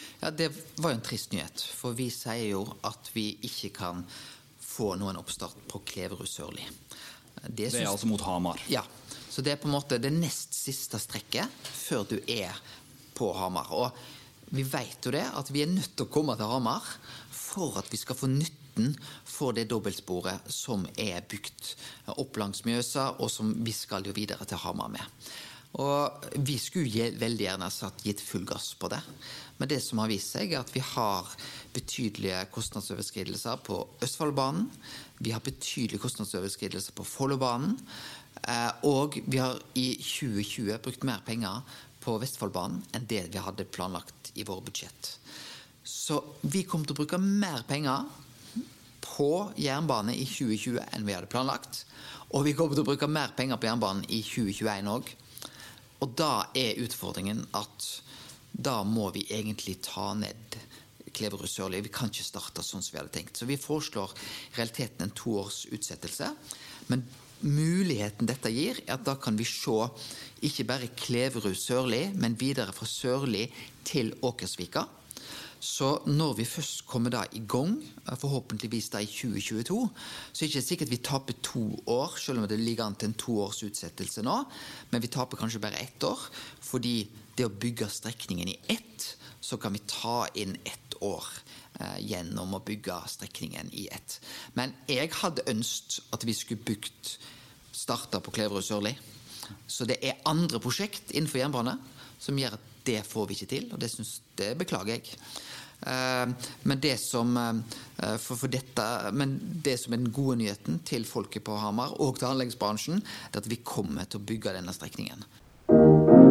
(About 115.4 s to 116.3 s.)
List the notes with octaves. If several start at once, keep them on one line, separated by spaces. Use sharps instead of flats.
D#2 D#3 A#3 D#4 G4
C3 F3 A#3 D#4 G4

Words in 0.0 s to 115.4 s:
Ja, Det var jo en trist nyhet. For vi sier jo at vi ikke kan få nå en oppstart på Kleverud Sørli. Det, det, er altså mot Hamar? Ja. Så det er på en måte det nest siste strekket før du er på Hamar. Og vi vet jo det, at vi er nødt til å komme til Hamar for at vi skal få nytten for det dobbeltsporet som er bygd opp langs Mjøsa, og som vi skal jo videre til Hamar med. Og vi skulle veldig gjerne satt gitt full gass på det. Men det som har vist seg, er at vi har betydelige kostnadsoverskridelser på Østfoldbanen. Vi har betydelige kostnadsoverskridelser på Follobanen. Eh, og vi har i 2020 brukt mer penger på Vestfoldbanen enn det vi hadde planlagt i våre budsjett. Så vi kommer til å bruke mer penger på jernbane i 2020 enn vi hadde planlagt. Og vi kommer til å bruke mer penger på jernbanen i 2021 òg. Og da er utfordringen at da må vi egentlig ta ned Kleverud Sørli. Vi kan ikke starte sånn som vi hadde tenkt. Så vi foreslår i realiteten en toårs utsettelse. Men muligheten dette gir, er at da kan vi se ikke bare Kleverud Sørli, men videre fra Sørli til Åkersvika. Så når vi først kommer da i gang, forhåpentligvis da i 2022, så er det ikke sikkert vi taper to år, selv om det ligger an til en toårs utsettelse nå. Men vi taper kanskje bare ett år, fordi det å bygge strekningen i ett, så kan vi ta inn ett år eh, gjennom å bygge strekningen i ett. Men jeg hadde ønsket at vi skulle bygd starta på Kleverud Sørli. Så det er andre prosjekt innenfor jernbane som gjør at det får vi ikke til, og det, synes, det beklager jeg. Eh, men det som eh, for, dette, men det som er den gode nyheten til folket på Hamar og til anleggsbransjen, er at vi kommer til å bygge denne strekningen.